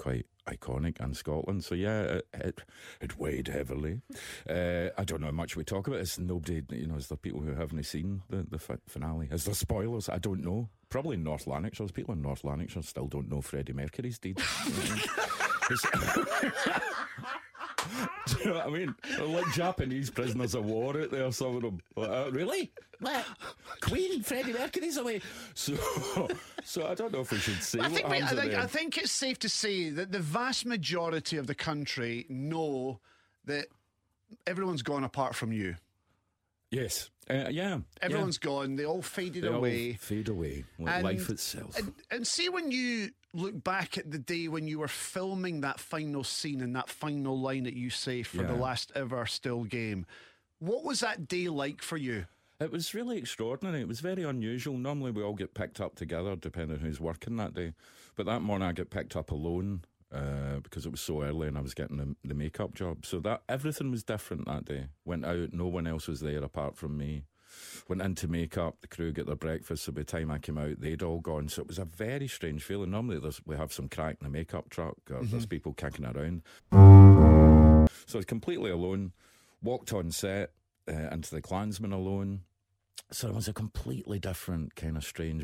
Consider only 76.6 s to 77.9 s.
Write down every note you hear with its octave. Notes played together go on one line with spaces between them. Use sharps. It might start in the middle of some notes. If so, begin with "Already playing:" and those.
G2
D#2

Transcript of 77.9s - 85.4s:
So I was completely alone. Walked on set uh, into the Clansman alone. So it was a completely different kind of strange